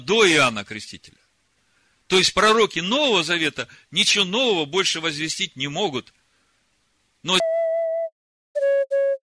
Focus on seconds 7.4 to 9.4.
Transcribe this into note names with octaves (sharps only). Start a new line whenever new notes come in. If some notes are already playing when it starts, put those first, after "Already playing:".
Already playing: E5
D5
C#5
C#5